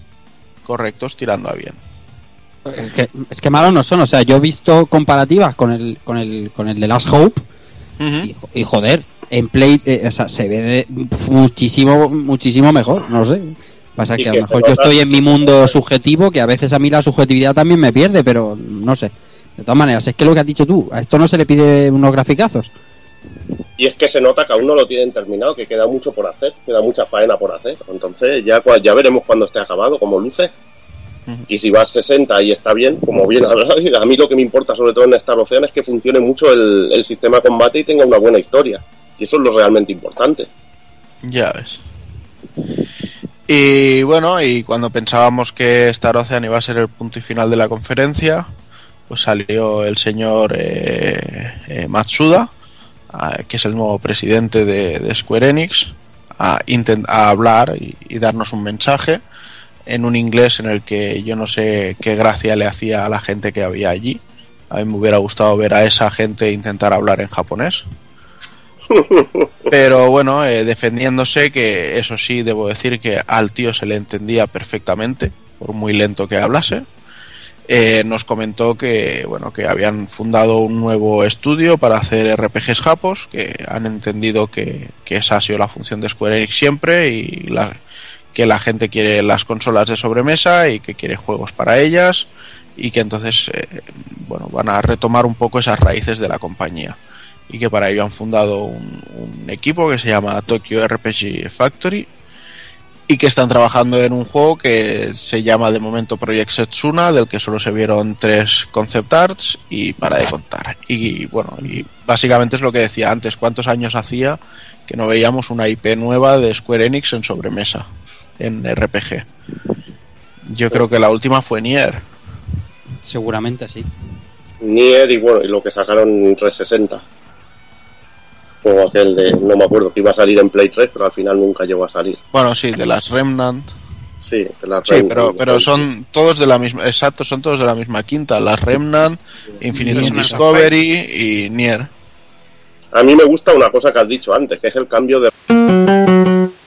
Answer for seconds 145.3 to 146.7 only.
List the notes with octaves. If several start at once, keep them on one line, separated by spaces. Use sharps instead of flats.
A#3
F#3
G3
F#3
F#3